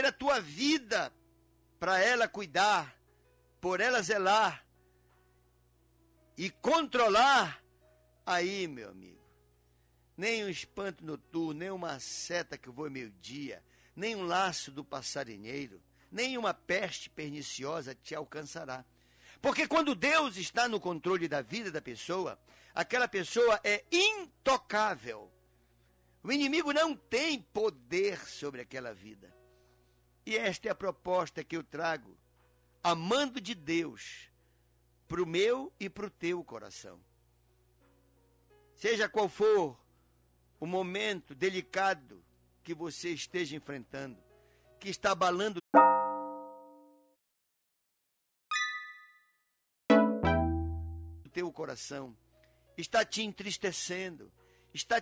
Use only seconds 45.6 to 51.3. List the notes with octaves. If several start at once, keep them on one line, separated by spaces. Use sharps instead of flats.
D4 C5 E5 A#5 D#6
D#6 A6 B6
A3 C#4 D4 B4 E5
E2 E4 G5